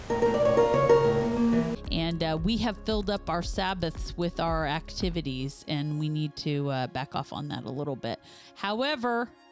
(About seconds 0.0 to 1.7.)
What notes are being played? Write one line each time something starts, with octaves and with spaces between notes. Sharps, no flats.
A2 A#4
A2 A#4
D5
A2 C#5
F4 A#4
C#3 C#5
C#3 A#4
A2
A#3
A#3
E3